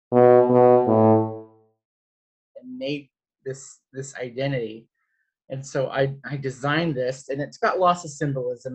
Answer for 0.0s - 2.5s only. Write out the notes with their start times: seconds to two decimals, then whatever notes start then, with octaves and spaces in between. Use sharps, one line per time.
0.12 B2
0.50 B2
0.87 A2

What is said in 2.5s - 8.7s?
and made this this identity? And so I I designed this, and it's got lots of symbolism,